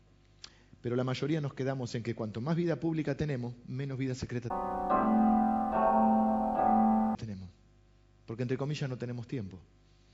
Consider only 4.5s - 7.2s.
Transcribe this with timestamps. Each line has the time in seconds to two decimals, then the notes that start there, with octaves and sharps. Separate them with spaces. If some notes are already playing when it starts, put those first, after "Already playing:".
Already playing: G2 F#3 B3 C4
4.90 A2 G3 B3 C4
5.72 C3 F#3 A3
6.55 A2 G3 B3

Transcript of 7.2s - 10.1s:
tenemos. Porque entre comillas no tenemos tiempo.